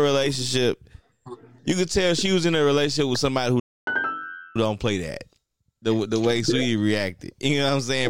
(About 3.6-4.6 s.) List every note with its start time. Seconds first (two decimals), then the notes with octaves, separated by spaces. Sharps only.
3.87 F#6
3.95 G6
4.04 E6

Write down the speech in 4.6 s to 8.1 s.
don't play that. the the way Saweetie reacted. You know what I'm saying?